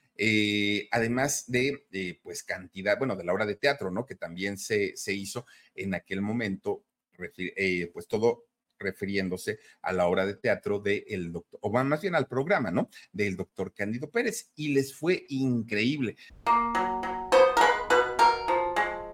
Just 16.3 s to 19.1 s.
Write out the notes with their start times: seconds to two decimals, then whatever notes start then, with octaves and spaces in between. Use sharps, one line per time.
16.47 A#3
16.75 F#3
17.03 F#3
17.32 B3 C5
17.57 A#4
17.61 G#3 B4
17.90 B2 B4
18.19 B2 A#4
18.48 F3
18.76 G#3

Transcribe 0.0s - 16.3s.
Eh, además de, pues, cantidad, bueno, de la obra de teatro, ¿no? Que también se, se hizo en aquel momento, eh, pues todo refiriéndose a la obra de teatro del doctor, o más bien al programa, ¿no? Del doctor Cándido Pérez. Y les fue increíble.